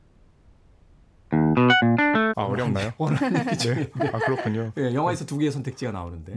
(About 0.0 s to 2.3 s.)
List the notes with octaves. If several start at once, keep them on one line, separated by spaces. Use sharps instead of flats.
D#2
B2
F#5
A#2
D4
A3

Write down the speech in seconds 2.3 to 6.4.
아, 어렵나요? 중에. 네. 아, 그렇군요. 예, 영화에서 두 개의 선택지가 나오는데.